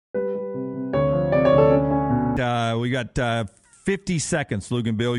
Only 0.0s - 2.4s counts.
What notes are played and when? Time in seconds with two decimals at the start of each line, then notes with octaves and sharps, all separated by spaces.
0.14 G3 B4
0.35 G3
0.54 C3
0.73 C3
0.93 D2 C#5
1.12 F3
1.32 C3 D5
1.45 C#5
1.52 D2
1.58 A4
1.71 C#4
1.91 C#4
2.10 B2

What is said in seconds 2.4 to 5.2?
Uh, we got, uh, 50 seconds, Luginbill.